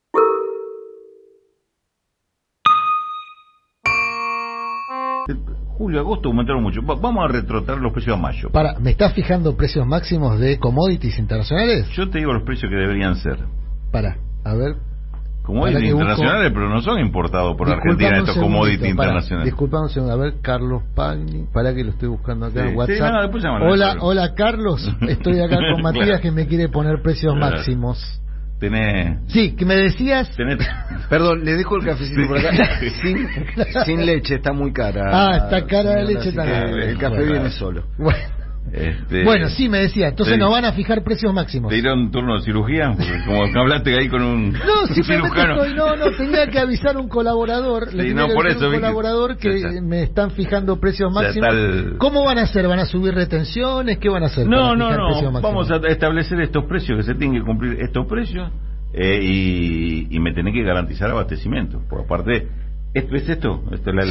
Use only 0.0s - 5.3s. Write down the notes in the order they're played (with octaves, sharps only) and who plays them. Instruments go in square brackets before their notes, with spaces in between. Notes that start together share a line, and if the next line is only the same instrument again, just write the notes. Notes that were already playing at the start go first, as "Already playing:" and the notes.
[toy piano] E4 G4 A4 A#4
[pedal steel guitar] D#6
[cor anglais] A#3 [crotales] C#6 [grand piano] D7
[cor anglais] C4